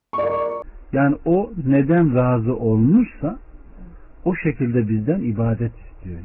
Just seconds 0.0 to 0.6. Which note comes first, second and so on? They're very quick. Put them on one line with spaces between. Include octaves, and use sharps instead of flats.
C#6 D5 A#4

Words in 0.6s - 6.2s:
Yani o neden razı olmuşsa o şekilde bizden ibadet istiyor.